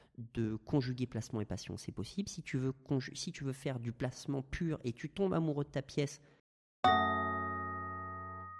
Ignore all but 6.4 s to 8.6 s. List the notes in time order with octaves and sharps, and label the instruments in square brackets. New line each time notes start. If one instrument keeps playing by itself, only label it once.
[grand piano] F#2 A3 [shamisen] F#4 [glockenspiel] D#6 A#6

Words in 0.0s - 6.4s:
de conjuguer placement et passion, c'est possible. Si tu, veux faire du placement pur et tu tombes amoureux de ta pièce,